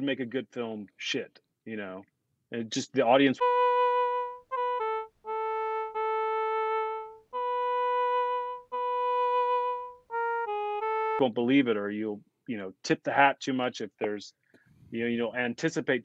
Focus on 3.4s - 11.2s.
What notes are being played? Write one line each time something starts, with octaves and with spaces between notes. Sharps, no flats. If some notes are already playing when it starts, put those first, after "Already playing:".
Already playing: B4
C5
B4
A4
A4
A4
B4
B4
A#4
G#4
A4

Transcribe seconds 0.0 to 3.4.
make a good film shit you know? It just the audience